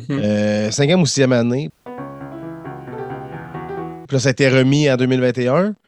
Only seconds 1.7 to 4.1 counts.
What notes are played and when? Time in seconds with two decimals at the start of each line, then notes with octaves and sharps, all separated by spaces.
1.86 B3
1.98 C#2 C#4
2.20 C#2
2.32 E4
2.43 E3
2.64 C#2 F#4
2.87 B2
2.92 A4
2.98 G4
3.10 C#2
3.32 E2
3.54 E2 F#4
3.69 G4
3.77 E3 F#4